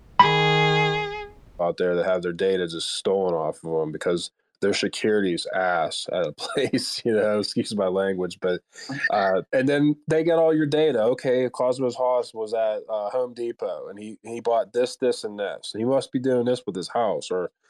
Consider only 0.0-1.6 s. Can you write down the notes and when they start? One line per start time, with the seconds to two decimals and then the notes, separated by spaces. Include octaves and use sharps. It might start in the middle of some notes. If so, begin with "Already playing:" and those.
0.19 D#3 G#4 B5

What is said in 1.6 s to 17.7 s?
out there that have their data just stolen off of them because their security's ass at a place, you know, excuse my language, but uh, and then they get all your data. Okay, Cosmos Hoss was at uh, Home Depot and he he bought this, this, and this. He must be doing this with his house, or